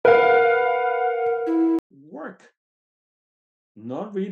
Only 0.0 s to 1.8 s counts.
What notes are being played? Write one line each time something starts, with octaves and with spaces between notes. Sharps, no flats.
A#4 B4 F5 F#5
E4